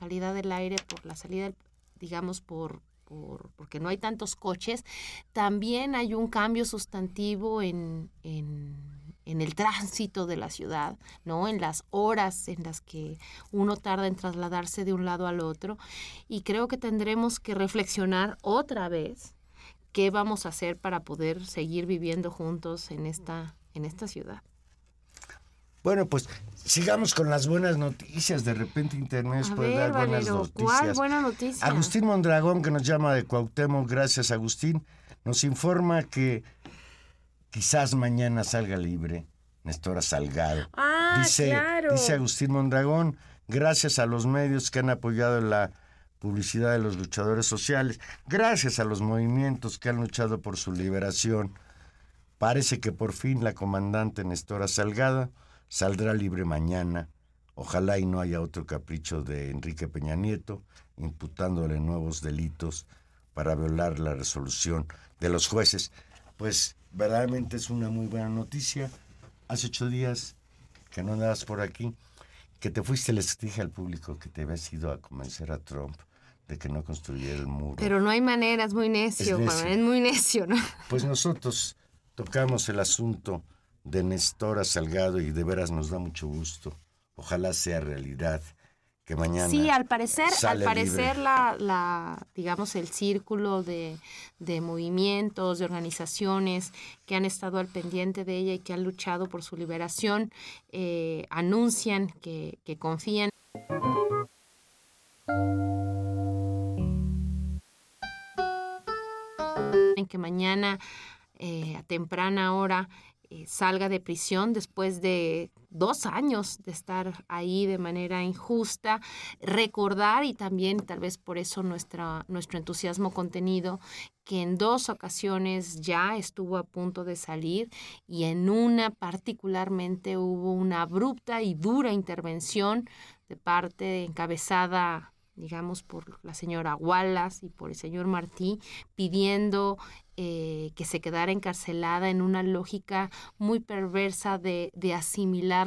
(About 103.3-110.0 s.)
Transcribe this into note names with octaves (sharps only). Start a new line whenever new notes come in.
F5
D#3 F4 C#5
D#2 C3 B3 C6
G4 G#4 D5
B2 G#4
G2 D4 F5
D2 F#3
G5
F#4
A4
D#4
C#2
G3